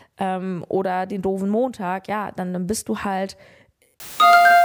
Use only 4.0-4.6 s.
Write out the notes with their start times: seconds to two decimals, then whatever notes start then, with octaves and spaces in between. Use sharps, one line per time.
4.20 F5 D#6
4.33 F6
4.45 G6